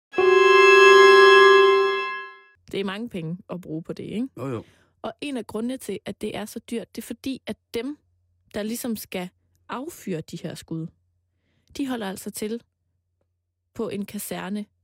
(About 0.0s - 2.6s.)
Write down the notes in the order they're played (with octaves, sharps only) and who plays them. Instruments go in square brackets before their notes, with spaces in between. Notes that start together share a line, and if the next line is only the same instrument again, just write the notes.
[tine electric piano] F#4 [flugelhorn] G4 [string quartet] C6 E6 G#6